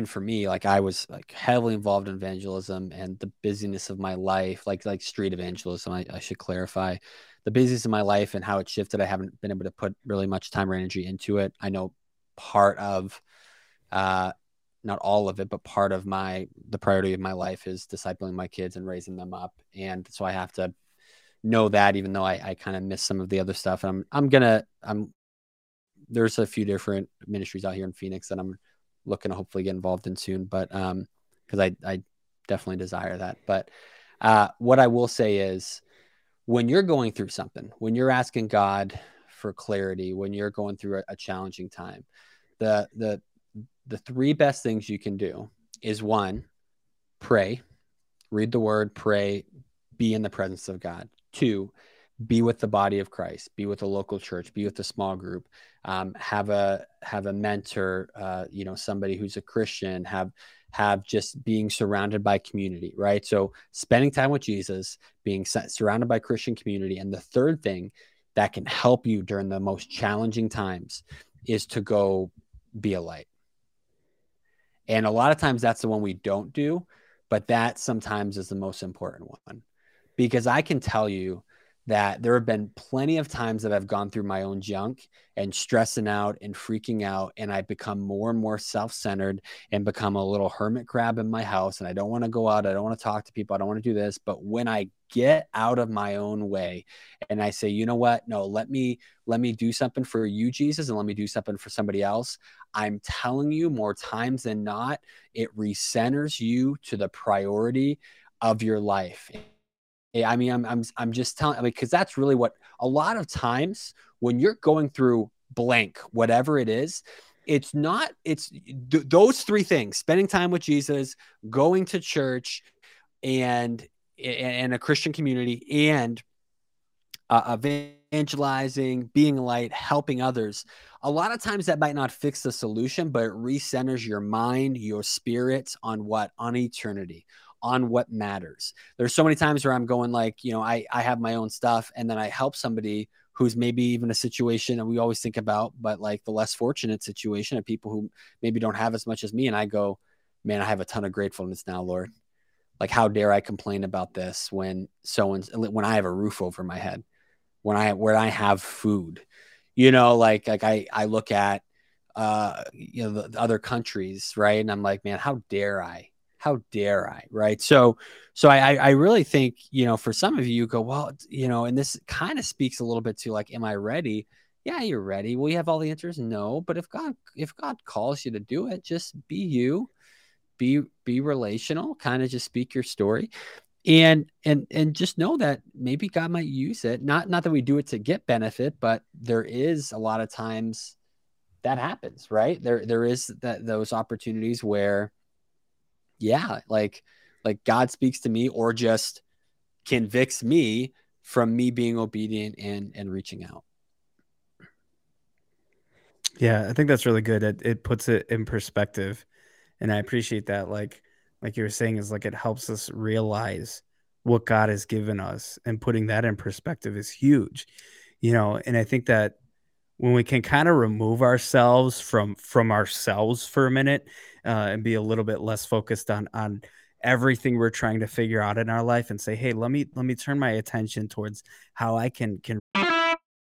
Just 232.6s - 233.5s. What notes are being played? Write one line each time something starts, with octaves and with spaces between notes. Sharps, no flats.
G3
F4
E4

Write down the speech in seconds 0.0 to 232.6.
for me like i was like heavily involved in evangelism and the busyness of my life like like street evangelism I, I, should clarify the busyness of my life and how it shifted i haven't been able to put really much time or energy into it i know part of uh not all of it but part of my the priority of my life is discipling my kids and raising them up and so i have to know that even though i, I kind of miss some of the other stuff and i'm i'm gonna i'm there's a few different ministries out here in phoenix that i'm looking to hopefully get involved in soon. But um, because I I definitely desire that. But uh, what I will say is, when you're going through something, when you're asking God for clarity, when you're going through a, a challenging time, the the the three best things you can do is one, pray, read the word, pray, be in the presence of God. Two, be with the body of Christ, be with a local church, be with a small group, um, have a have a mentor, uh, you know, somebody who's a Christian, have have just being surrounded by community, right? So spending time with Jesus, being surrounded by Christian community, and the third thing that can help you during the most challenging times is to go be a light. And a lot of times that's the one we don't do, but that sometimes is the most important one. Because I can tell you that there have been plenty of times that I've gone through my own junk and stressing out and freaking out. And I become more and more self centered and become a little hermit crab in my house. And I don't want to go out. I don't want to talk to people. I don't want to do this. But when I get out of my own way and I say, you know what? No, let me, let me do something for you, Jesus, and let me do something for somebody else. I'm telling you more times than not, it recenters you to the priority of your life I mean, I'm I'm I'm just telling I mean, because that's really what a lot of times when you're going through blank, whatever it is, it's not it's th- those three things: spending time with Jesus, going to church, and and a Christian community, and uh, evangelizing, being light, helping others. A lot of times that might not fix the solution, but it recenters your mind, your spirit on what on eternity on what matters. There's so many times where I'm going like, you know, I I have my own stuff and then I help somebody who's maybe even a situation that we always think about, but like the less fortunate situation of people who maybe don't have as much as me. And I go, man, I have a ton of gratefulness now, Lord. Like, how dare I complain about this when so and when I have a roof over my head, when I where I have food, you know, like like I I look at uh you know the, the other countries, right, and I'm like, man, how dare I how dare I? Right. So, so I, I really think, you know, for some of you, you go, well, you know, and this kind of speaks a little bit to like, am I ready? Yeah, you're ready. Will you have all the answers? No. But if God, if God calls you to do it, just be you, be, be relational, kind of just speak your story and and and just know that maybe god might use it not not that we do it to get benefit but there is a lot of times that happens right there there is that those opportunities where yeah, like like God speaks to me or just convicts me from me being obedient and and reaching out. Yeah, I think that's really good. It it puts it in perspective. And I appreciate that. Like like you were saying, is like it helps us realize what God has given us and putting that in perspective is huge. You know, and I think that when we can kind of remove ourselves from from ourselves for a minute uh, and be a little bit less focused on on everything we're trying to figure out in our life and say hey let me let me turn my attention towards how i can can